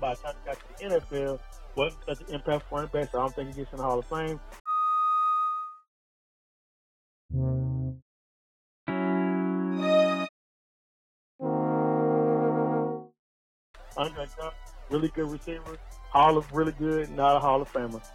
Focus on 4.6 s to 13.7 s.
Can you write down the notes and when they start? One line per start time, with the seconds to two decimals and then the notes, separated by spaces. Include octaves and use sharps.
4.68 D#6
7.29 D#2 C3
8.88 F#3 C#4 E4
9.78 D#5 D#6
11.42 D#3 A#3 C4 F#4 A#4